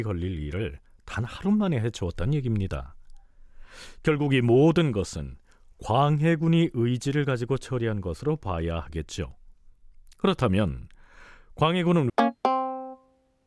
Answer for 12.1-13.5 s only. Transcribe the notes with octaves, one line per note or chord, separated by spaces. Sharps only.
A#3 C#4
C4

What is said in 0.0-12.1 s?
걸릴 일을 단 하루 만에 해치웠다는 얘기입니다. 결국 이 모든 것은 광해군이 의지를 가지고 처리한 것으로 봐야 하겠죠. 그렇다면 광해군은